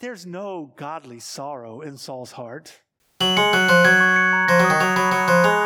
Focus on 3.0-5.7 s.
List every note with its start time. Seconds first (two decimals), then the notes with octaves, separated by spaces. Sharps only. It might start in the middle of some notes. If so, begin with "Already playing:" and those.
3.21 F#3 F#7
3.37 G#3 C#7
3.53 F#3 F#6
3.69 F3 F#6
3.85 F#3 G#6
4.00 C#6
4.16 C#7
4.33 A#5
4.48 F3 A#6
4.60 F#3
4.64 D#6
4.70 D#3
4.81 F#3 F7
4.96 F#3 B5
5.12 F#3 C#7
5.28 F3 F#6
5.44 G#3 F7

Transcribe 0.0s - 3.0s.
There's no godly sorrow in Saul's heart.